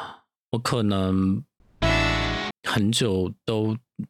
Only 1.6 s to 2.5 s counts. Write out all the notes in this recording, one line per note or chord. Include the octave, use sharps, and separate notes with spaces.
A1 G#3 D4 E4 F#4 E5